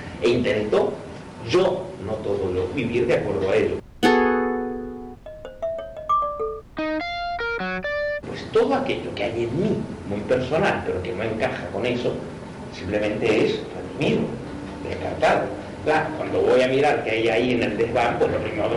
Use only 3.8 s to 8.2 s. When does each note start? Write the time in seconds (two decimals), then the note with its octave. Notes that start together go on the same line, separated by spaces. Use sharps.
4.03 B3 F#4 G#4 A4
5.26 D#5
5.45 C5
5.62 E5
5.79 C#5
5.97 D#5
6.09 D6
6.22 D5
6.40 A4
6.78 D#4
7.01 F5
7.40 A#4
7.60 F#3
7.84 D5